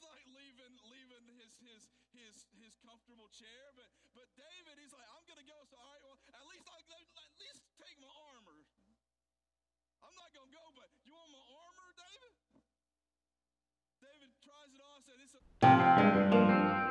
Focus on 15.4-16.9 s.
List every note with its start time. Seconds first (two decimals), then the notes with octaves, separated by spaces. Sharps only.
15.62 C3 F3
15.80 C4
15.97 G2 G#3
16.15 G2
16.32 F3 A#3
16.49 C4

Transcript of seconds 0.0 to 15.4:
like leaving, leaving his, his, his, his comfortable chair, but, but David, he's like, I'm to go. So, all right, well, at least, I, at least take my armor. I'm not to go, but you want my armor, David? David tries it on says, this,